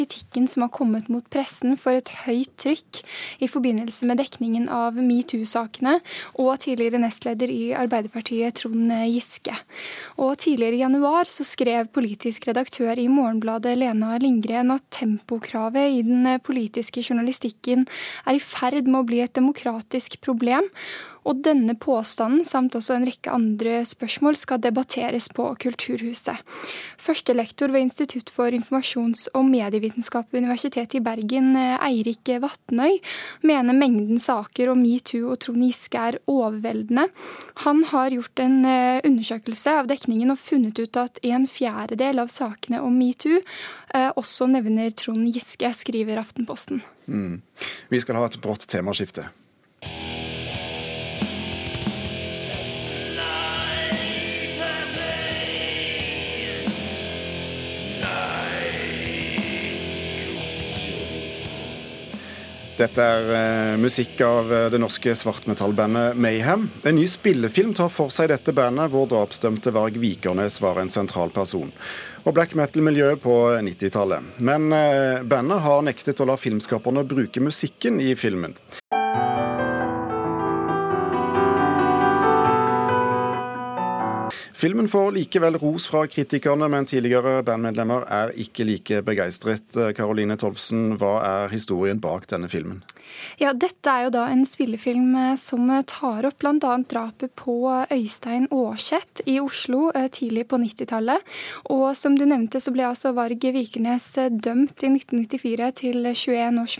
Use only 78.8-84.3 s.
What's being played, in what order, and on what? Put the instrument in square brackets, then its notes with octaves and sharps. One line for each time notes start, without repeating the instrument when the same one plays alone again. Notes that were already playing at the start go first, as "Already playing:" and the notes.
[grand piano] A3 G5
B2 F#5
E2 D5
E2 C5
A2 B4
B3
A4
E3
G4
E3
E3 G4
F#2 F#4
B3 F#4
F#2 G4
D3 G4
B3 F#4
G3 G4
B3 A4
B2 A4
B3
B2 B4
B2
B3 B4
B3
F#3 A5
A2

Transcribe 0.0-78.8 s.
kritikken som har kommet mot pressen for et høyt trykk i forbindelse med dekningen av metoo-sakene og tidligere nestleder i Arbeiderpartiet Trond Giske. Og Tidligere i januar så skrev politisk redaktør i Morgenbladet Lena Lindgren at tempokravet i den politiske journalistikken er i ferd med å bli et demokratisk problem. Og denne påstanden, samt også en rekke andre spørsmål, skal debatteres på Kulturhuset. Førstelektor ved Institutt for informasjons- og medievitenskap ved Universitetet i Bergen, Eirik Vatnøy, mener mengden saker om metoo og Trond Giske er overveldende. Han har gjort en eh, undersøkelse av dekningen og funnet ut at en fjerdedel av sakene om metoo eh, også nevner Trond Giske, skriver Aftenposten. Mm. Vi skal ha et brått temaskifte. Dette er eh, musikk av eh, det norske svartmetallbandet Mayhem. En ny spillefilm tar for seg dette bandet, hvor drapsdømte Varg Vikernes var en sentral person og black metal-miljøet på 90-tallet. Men eh, bandet har nektet å la filmskaperne bruke musikken i filmen.